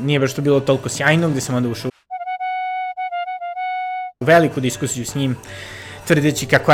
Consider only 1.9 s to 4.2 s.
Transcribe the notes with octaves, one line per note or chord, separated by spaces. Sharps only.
F#5
F5
F#5
F#5
F#5
F5
F#5
F5
F#5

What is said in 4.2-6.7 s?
u veliku diskusiju s njim, tvrdeći kako,